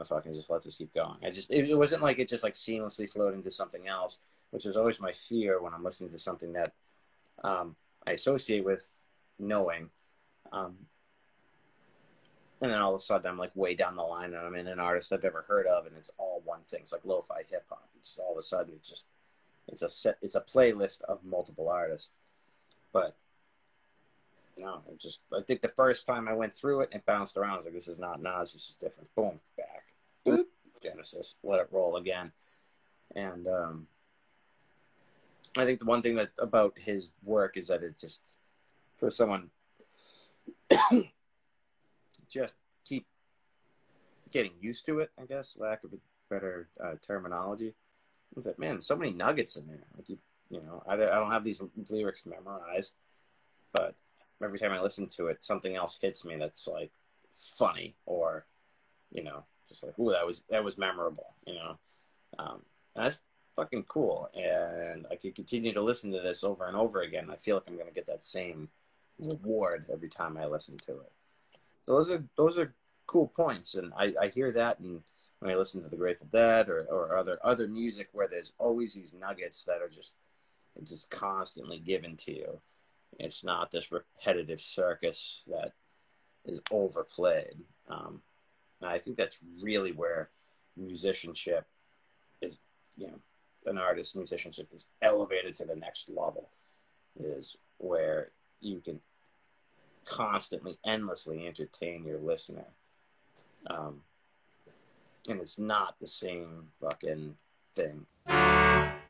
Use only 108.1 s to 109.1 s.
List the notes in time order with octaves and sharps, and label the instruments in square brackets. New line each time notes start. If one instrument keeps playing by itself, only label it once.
[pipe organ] D2 D3 F#3 F4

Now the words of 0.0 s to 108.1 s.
fucking just let this keep going. I just it, it, wasn't like it just like seamlessly flowed into something else, which is always my fear when I'm listening to something that um, I associate with knowing. Um, and then all of a sudden I'm like way down the line and I'm in an artist I've never heard of and it's all one thing. It's like lo-fi hip hop. It's all of a sudden it's just it's a set it's a playlist of multiple artists. But no, it just I think the first time I went through it, it bounced around. I was like, this is not Nas, this is different. Boom, back. Boop, Genesis. Let it roll again. And um I think the one thing that about his work is that it's just for someone just keep getting used to it, I guess, lack of a better uh, terminology. Is that man, so many nuggets in there. Like you, you know, I, I don't have these lyrics memorized, but every time I listen to it, something else hits me that's like funny or, you know, just like, ooh, that was that was memorable, you know. Um, and that's fucking cool, and I could continue to listen to this over and over again. I feel like I'm gonna get that same reward every time I listen to it. So those are those are cool points, and I, I hear that and when I listen to the Grateful Dead or, or other other music where there's always these nuggets that are just just constantly given to you. It's not this repetitive circus that is overplayed. Um, I think that's really where musicianship is, you know, an artist's musicianship is elevated to the next level, is where you can constantly, endlessly entertain your listener. Um, and it's not the same fucking thing